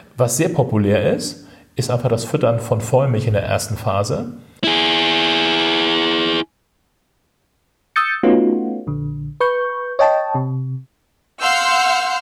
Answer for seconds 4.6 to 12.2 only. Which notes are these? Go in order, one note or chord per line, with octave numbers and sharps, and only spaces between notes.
E4 G#4
D#6 E6 G6 A6 C#7
A3 B3 C#4 D#4 F4 F#4
A#1 D3
B4 C#6 G6
C#5 D#5 G5 A5
C3
F5 F#5 C6 E6 F6 G6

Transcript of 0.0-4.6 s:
was sehr populär ist, ist einfach das Füttern von Vollmilch in der ersten Phase